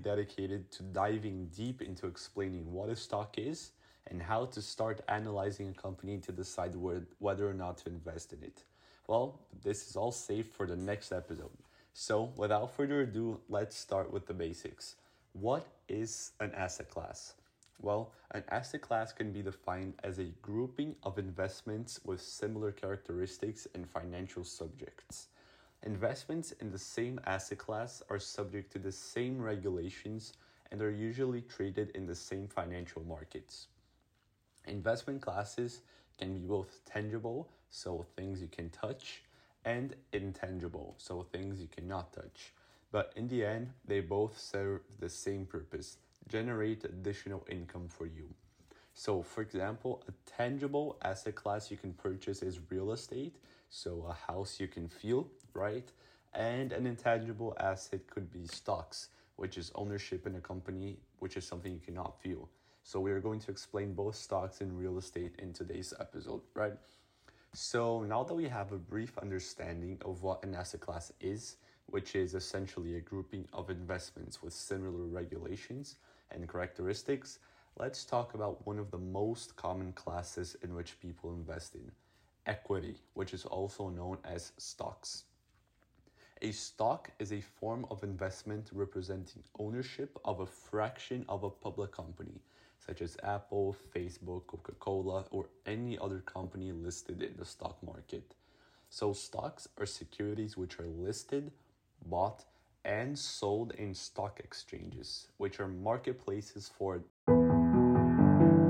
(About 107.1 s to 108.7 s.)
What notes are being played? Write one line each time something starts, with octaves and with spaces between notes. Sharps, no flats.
E2 B4
E2
B2
E2
G1
E3